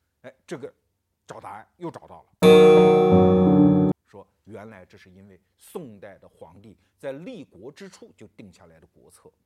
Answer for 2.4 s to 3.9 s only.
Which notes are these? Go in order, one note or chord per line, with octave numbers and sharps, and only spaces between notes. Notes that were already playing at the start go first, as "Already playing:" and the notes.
D#3 F#3
F#3
F#2
D3